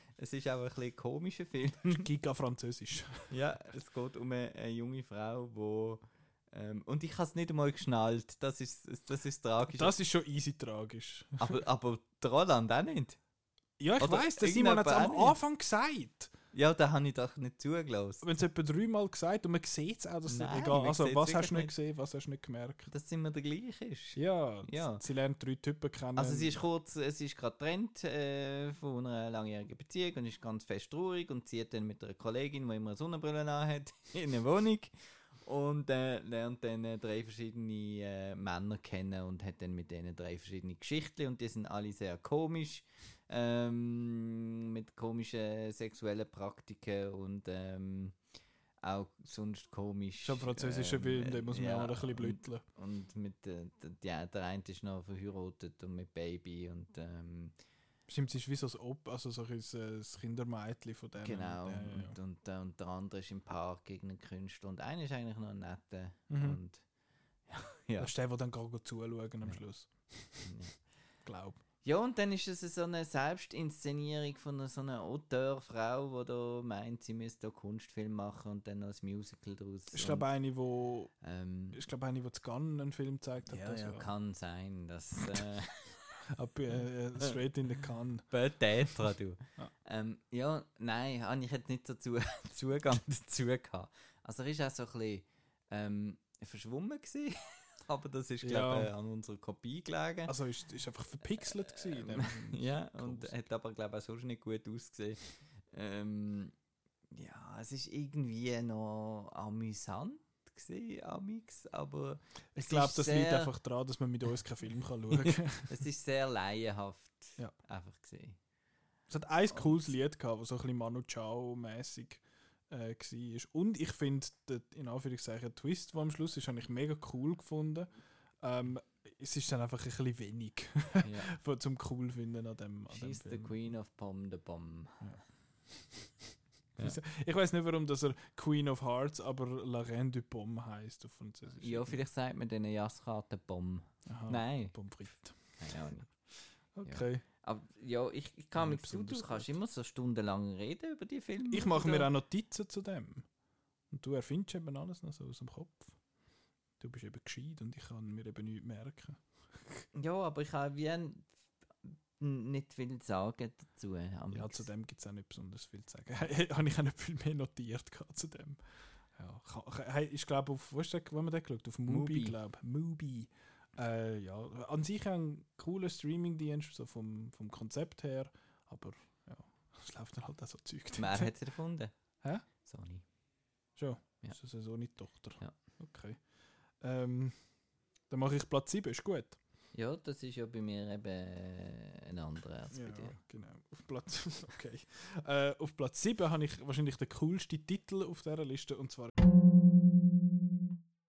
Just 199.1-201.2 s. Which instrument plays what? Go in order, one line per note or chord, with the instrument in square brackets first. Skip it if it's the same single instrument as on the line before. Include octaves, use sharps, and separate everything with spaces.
[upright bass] F3 F#3